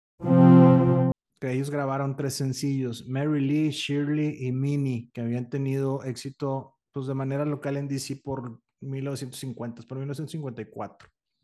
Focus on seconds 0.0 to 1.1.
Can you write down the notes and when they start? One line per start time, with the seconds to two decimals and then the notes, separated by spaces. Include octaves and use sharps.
0.23 C3 F3 C4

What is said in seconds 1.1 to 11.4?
ellos grabaron tres sencillos, Mary Lee, Shirley y Minnie, que habían tenido éxito pues, de manera local en DC por 1950, por 1954.